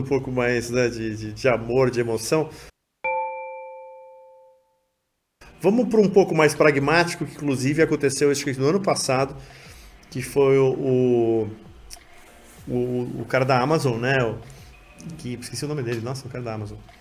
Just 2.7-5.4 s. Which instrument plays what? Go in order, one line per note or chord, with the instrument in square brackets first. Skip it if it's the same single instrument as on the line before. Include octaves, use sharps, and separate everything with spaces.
[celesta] C5 A5 D7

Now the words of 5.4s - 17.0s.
vamos para um pouco mais pragmático, que inclusive aconteceu acho que no ano passado, que foi o, o, o cara da Amazon, né? O, que esqueci o nome dele, nossa, o cara da Amazon.